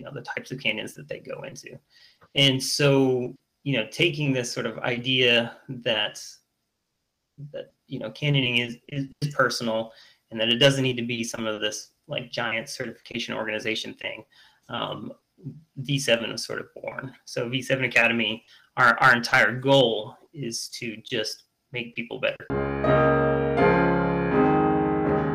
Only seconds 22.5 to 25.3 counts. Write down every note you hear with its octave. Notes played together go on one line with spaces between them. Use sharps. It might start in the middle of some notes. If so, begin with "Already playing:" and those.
Already playing: C#2 C#3 G#3 F5
C#2 C#3 A#3 D#5
C#2 C#3 F3 G#3 F5
F2 D#3 G#3
D#2 C#3 G#3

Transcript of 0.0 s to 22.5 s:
know the types of canyons that they go into and so you know taking this sort of idea that that you know canyoning is, is, personal and that it doesn't need to be some of this like giant certification organization thing, um, V7 was sort of born. So V7 Academy, our, our entire goal is to just make people better